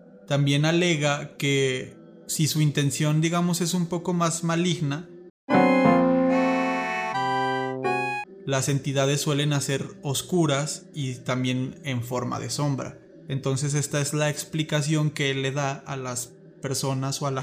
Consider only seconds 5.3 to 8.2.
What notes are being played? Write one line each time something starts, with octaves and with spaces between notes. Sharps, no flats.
F#3 B3 C4 D4 G#5 C6
A#1 F4
A3 F#4
C3 G4 G5 B5
F#4 G#5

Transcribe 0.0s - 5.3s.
También alega que si su intención digamos es un poco más maligna,